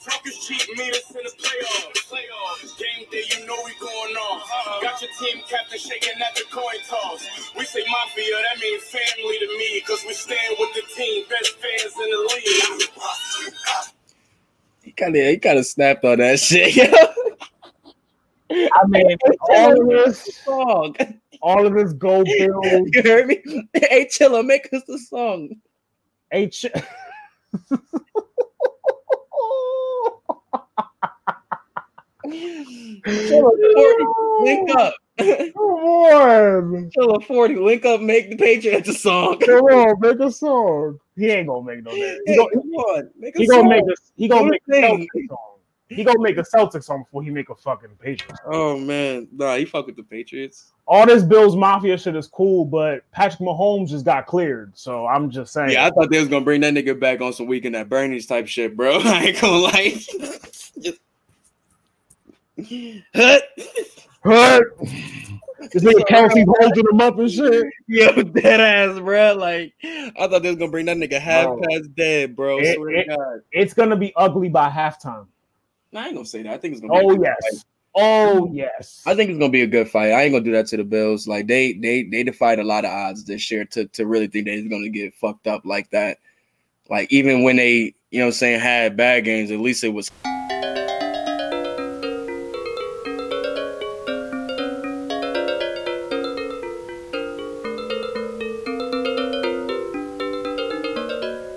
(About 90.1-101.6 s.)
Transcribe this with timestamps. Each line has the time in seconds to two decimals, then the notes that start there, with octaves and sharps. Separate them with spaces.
90.25 C4 F#5 G#5
90.50 G4 E5 F#5
90.62 C#5 D#5
90.76 G4 D5 E5
90.88 F5 G5
91.01 D4 E5 F#5
91.14 D#5 F5
91.26 D4 D#5 F5
91.39 C#5 D#5
91.52 F4 B4
91.65 B4 C#5
91.78 C#4 B4
92.03 C#4 A#4 C5
92.28 F4
92.54 G#4 B4
92.66 A#4
92.77 G#4 B4
93.05 C#4 A#4
93.19 B4
93.31 G#4 B4 C#5
93.44 C5 D5
93.56 G#4 C#5 D#5
93.81 G#4
94.07 C4 C5 D5
94.33 C4
94.49 C5
94.58 C#4 B4 C#5
94.84 C#4
95.10 G#4 D#5 F5
95.22 B4 C#5
95.35 F4 C5 D5
95.48 C5 D5
95.60 F4 C#5 D#5
95.76 C5
95.86 F4 B4 C#5
96.11 C#4 A#4 C5
96.24 B4
96.37 A4 A#4
96.50 B4
96.63 F4
96.89 F4
97.13 D4 A#4 C5
97.39 G#4
97.64 A3 A#4
97.78 B4
97.90 A4 A#4 C5
98.03 B4
98.15 A3 A#4
98.41 A4
98.66 C4 A#4
98.80 B4
98.93 C4 B4
99.05 A#4 C5
99.17 C4 B4 C#5
99.33 C#5
99.43 F4 A#4 C5
99.69 G4 B4
99.94 D4
100.20 G4 B4
100.33 B4
100.45 D4 B4
100.58 A#4 C5
100.70 D#4 B4
100.84 A#4 C5
100.96 A#3 B4 C#5
101.09 C5 D5
101.22 F#4 C#5 D#5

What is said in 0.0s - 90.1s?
Talk is cheap, meet us in the playoffs. Playoffs. Game day, you know we going off. Got your team captain shaking at the coin toss. We say mafia, that means family to me. Cause we stand with the team, best fans in the league. Kind of he kind of snapped on that shit. I mean, all of this, song. all of this go Bills. You heard me? Hey, Chilla, make us the song. H. Chilla 40, link up. Come on, a 40, link up, make the Patriots a song. come on, make a song. He ain't gonna make no. He gonna, come on, make a he song. gonna make a he gonna make a. Celtics song. He gonna make a Celtics song before he make a fucking Patriots. Oh man, nah, he fuck with the Patriots. All this Bills Mafia shit is cool, but Patrick Mahomes just got cleared. So I'm just saying. Yeah, I thought they was gonna bring that nigga back on some weekend at Bernie's type shit, bro. I ain't gonna lie. Hut. What? This nigga Kelce holding him up and shit. Yo, dead ass, bro. Like, I thought they was gonna bring that nigga half Bro. past dead, bro. It- it- God. It's gonna be ugly by halftime. Nah, I ain't gonna say that. I think it's gonna. Be a Oh good fight. yes. Oh yes. I think it's gonna be a good fight. I ain't gonna do that to the Bills. Like they they they defied a lot of odds this year to to really think they're gonna get fucked up like that. Like even when they, you know I'm saying, had bad games, at least it was